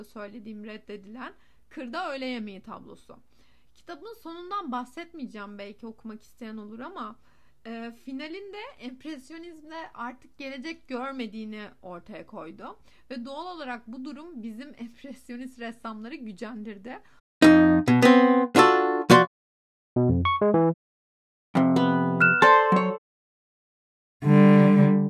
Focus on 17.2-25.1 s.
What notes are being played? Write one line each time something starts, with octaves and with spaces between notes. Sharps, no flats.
F2 D#4
B2
B3 C4
D4 F4 F#4 A4
F3 F#4 D5 C6
B2
F2
C#6
G#3
E3
F2 C3
B3
F6 F#6 E7
A4 C5 D5 A5 C6
F#3 C#5
D3 G3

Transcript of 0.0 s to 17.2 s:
söylediğim reddedilen Kırda Öğle Yemeği tablosu. Kitabın sonundan bahsetmeyeceğim belki okumak isteyen olur ama e, finalinde empresyonizmle artık gelecek görmediğini ortaya koydu. Ve doğal olarak bu durum bizim empresyonist ressamları gücendirdi.